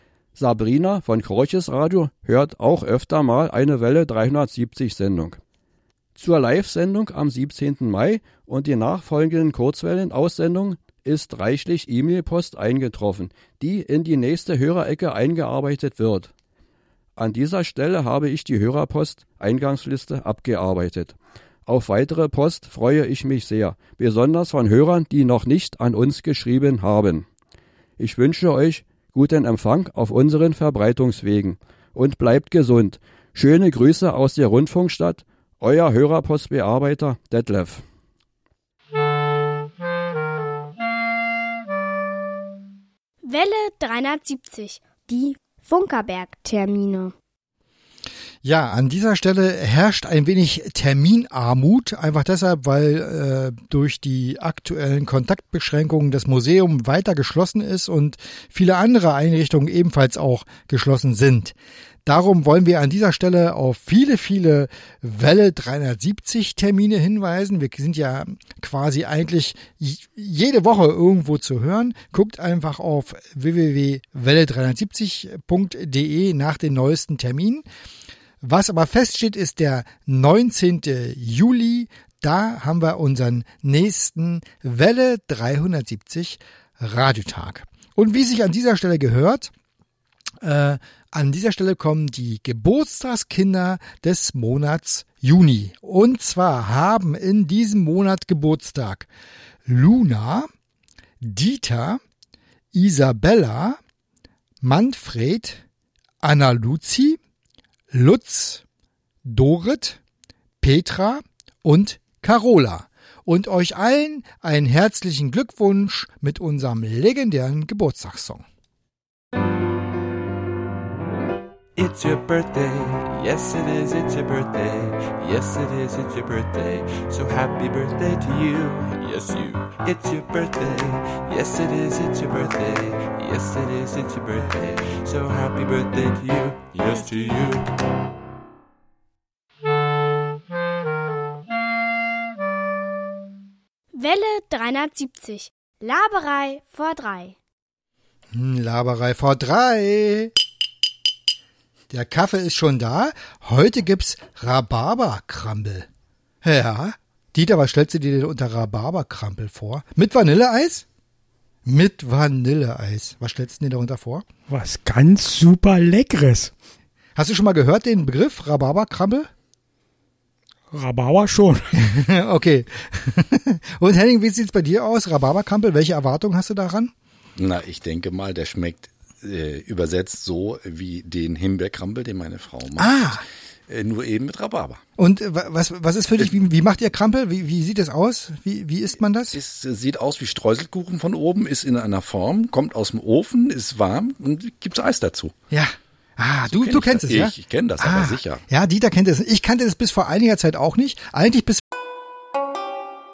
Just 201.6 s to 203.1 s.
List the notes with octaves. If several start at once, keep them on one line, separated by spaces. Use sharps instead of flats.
B4
C#4
G4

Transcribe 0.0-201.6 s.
Sabrina von Krorches Radio hört auch öfter mal eine Welle 370 Sendung. Zur Live-Sendung am 17. Mai und die nachfolgenden Kurzwellen-Aussendungen ist reichlich E-Mail-Post eingetroffen, die in die nächste Hörerecke eingearbeitet wird. An dieser Stelle habe ich die Hörerpost-Eingangsliste abgearbeitet. Auf weitere Post freue ich mich sehr, besonders von Hörern, die noch nicht an uns geschrieben haben. Ich wünsche euch guten Empfang auf unseren Verbreitungswegen und bleibt gesund. Schöne Grüße aus der Rundfunkstadt, euer Hörerpostbearbeiter Detlef. Welle 370, die Funkerberg-Termine. Ja, an dieser Stelle herrscht ein wenig Terminarmut, einfach deshalb, weil äh, durch die aktuellen Kontaktbeschränkungen das Museum weiter geschlossen ist und viele andere Einrichtungen ebenfalls auch geschlossen sind. Darum wollen wir an dieser Stelle auf viele, viele Welle 370 Termine hinweisen. Wir sind ja quasi eigentlich jede Woche irgendwo zu hören. Guckt einfach auf www.welle370.de nach den neuesten Terminen. Was aber feststeht, ist der 19. Juli. Da haben wir unseren nächsten Welle 370 Radiotag. Und wie sich an dieser Stelle gehört, äh, an dieser Stelle kommen die Geburtstagskinder des Monats Juni. Und zwar haben in diesem Monat Geburtstag Luna, Dieter, Isabella, Manfred, Anna Luzi, Lutz, Dorit, Petra und Carola. Und euch allen einen herzlichen Glückwunsch mit unserem legendären Geburtstagssong. It's your birthday, yes it is, it's your birthday, yes it is, it's your birthday, so happy birthday to you, yes you. It's your birthday, yes it is, it's your birthday, yes it is, it's your birthday, so happy birthday to you, yes to you. Welle 370. Laberei vor drei. Hm, Laberei vor drei. Der Kaffee ist schon da. Heute gibt's Rhabarberkrampel. Ja. Dieter, was stellst du dir denn unter Rhabarberkrampel vor? Mit Vanilleeis? Mit Vanilleeis. Was stellst du dir darunter vor? Was ganz super Leckeres. Hast du schon mal gehört den Begriff Rhabarberkrampel? Rhabarber schon. okay. Und Henning, wie sieht's bei dir aus? Rhabarberkrampel, welche Erwartungen hast du daran? Na, ich denke mal, der schmeckt äh, übersetzt so wie den Himbeerkrampel, den meine Frau macht. Ah, Äh, nur eben mit Rhabarber. Und äh, wa- was, was ist für dich, wie, wie macht ihr Krampel? Wie, wie sieht es aus? Wie, wie isst man das? Es äh, sieht aus wie Streuselkuchen von oben, ist in einer Form, kommt aus dem Ofen, ist warm und gibt's Eis dazu. Ja. Ah, du, kenn du ich kennst das. es, ja? Ich kenn das, aber sicher. Ja, Dieter kennt es. Ich kannte es bis vor einiger Zeit auch nicht. Eigentlich bis